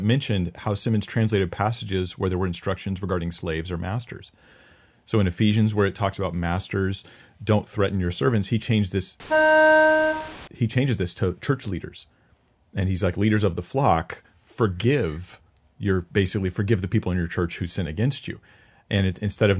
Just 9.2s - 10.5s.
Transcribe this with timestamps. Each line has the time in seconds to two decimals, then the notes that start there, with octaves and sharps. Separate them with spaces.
9.31 D#4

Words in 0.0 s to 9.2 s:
mentioned how Simmons translated passages where there were instructions regarding slaves or masters. So in Ephesians, where it talks about masters, don't threaten your servants, he changed this.